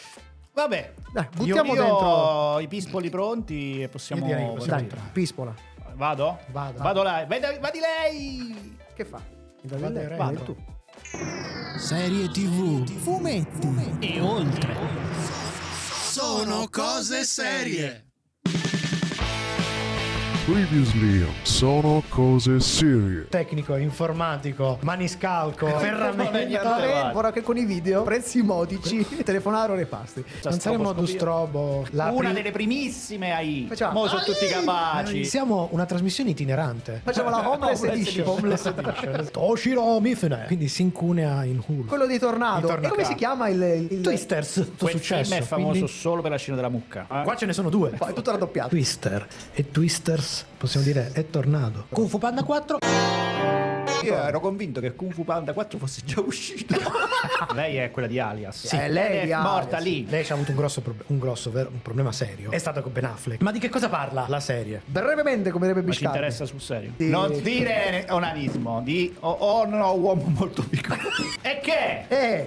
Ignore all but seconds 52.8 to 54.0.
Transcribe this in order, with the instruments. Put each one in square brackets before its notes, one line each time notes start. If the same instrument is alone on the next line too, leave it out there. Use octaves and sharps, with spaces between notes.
[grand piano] A2 F3 C#4 E4 G4 [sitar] A#3
[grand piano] C#3 G3 D4 G4 D5
[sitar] C#4 [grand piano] A#4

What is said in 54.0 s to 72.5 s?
Io ero convinto che Kung Fu Panda 4 fosse già uscito. lei è quella di Alias. Sì, Eh, lei è di Alias, morta lì. Lei ci ha avuto un grosso, prob- un grosso vero- un problema serio. È stata con Ben Affleck. Ma di che cosa parla la serie? Brevemente, come direbbe Ma ci Biscardi. interessa sul serio? Sì. Non dire onanismo, di oh, oh no, uomo molto piccolo. e che? Eh.